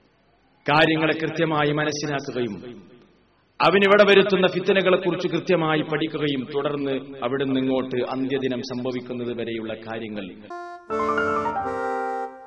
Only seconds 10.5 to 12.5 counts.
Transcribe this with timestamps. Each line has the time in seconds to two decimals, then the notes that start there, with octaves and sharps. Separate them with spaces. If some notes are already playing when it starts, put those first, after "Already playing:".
Already playing: F4
10.90 A3 D4 A4 E6
10.99 C6
11.09 D6
11.18 F6
11.27 E6
11.36 D6
11.45 A#5
11.56 G5
11.64 C4 G4 A#4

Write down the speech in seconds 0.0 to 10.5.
കാര്യങ്ങളെ കൃത്യമായി മനസ്സിലാക്കുകയും അവനിവിടെ വരുത്തുന്ന ഫിത്തനകളെ കുറിച്ച് കൃത്യമായി പഠിക്കുകയും തുടർന്ന് അവിടുന്ന് ഇങ്ങോട്ട് അന്ത്യദിനം സംഭവിക്കുന്നത് വരെയുള്ള കാര്യങ്ങൾ